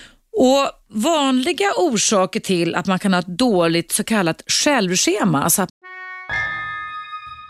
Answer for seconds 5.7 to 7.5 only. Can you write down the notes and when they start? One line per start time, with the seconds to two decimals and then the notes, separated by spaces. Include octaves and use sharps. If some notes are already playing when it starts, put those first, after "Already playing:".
5.83 F#4
6.29 D#6 G#6 A6 C7